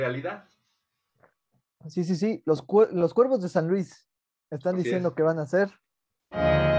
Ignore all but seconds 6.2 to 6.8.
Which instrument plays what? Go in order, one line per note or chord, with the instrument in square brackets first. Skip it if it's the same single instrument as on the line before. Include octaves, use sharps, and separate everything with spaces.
[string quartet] D#2 D3 F3 G#3 D#5